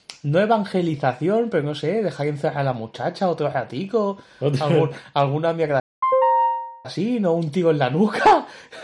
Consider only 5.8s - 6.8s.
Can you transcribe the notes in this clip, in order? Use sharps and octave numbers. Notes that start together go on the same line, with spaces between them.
C6
C5
A#5